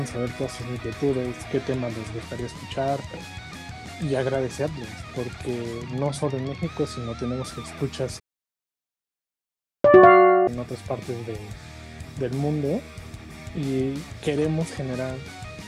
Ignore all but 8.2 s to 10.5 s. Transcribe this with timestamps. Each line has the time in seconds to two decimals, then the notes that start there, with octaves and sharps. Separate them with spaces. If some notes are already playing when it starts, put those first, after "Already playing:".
9.84 D5
9.94 F#4
10.03 F5